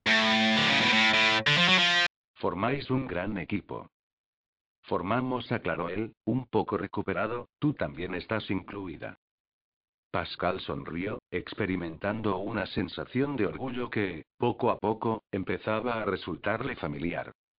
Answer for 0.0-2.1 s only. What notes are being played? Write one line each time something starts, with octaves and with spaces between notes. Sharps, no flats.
A2
D3
C#3
B2
A2
A2
D3
F3
F#3
F3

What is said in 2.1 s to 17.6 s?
Formáis un gran equipo. Formamos, aclaró él, un poco recuperado, tú también estás incluida. Pascal sonrió, experimentando una sensación de orgullo que, poco a poco, empezaba a resultarle familiar.